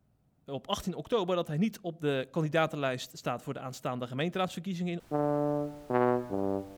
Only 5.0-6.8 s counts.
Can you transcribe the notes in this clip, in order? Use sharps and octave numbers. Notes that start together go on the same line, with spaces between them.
D3
B2
G2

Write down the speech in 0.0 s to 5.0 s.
op 18 oktober dat hij niet op de kandidatenlijst staat voor de aanstaande gemeenteraadsverkiezingen in